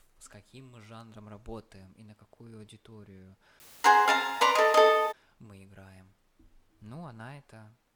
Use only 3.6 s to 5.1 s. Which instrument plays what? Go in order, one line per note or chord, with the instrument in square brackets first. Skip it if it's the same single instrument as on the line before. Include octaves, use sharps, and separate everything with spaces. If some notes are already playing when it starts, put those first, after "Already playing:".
[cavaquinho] G#4 C5 F#5 A#5
F5 A5 A#5
B4 D5 A#5 C6
A4 D#5
A4 D#5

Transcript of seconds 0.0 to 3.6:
с каким мы жанром работаем и на какую аудиторию